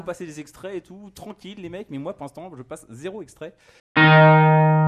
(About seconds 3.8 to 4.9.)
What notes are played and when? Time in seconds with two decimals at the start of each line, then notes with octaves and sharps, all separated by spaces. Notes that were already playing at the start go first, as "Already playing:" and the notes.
3.97 D#3 D#4